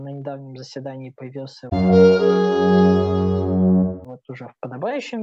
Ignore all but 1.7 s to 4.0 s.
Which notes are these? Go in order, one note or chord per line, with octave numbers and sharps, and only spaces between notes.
F#2 F5
A#4
G#4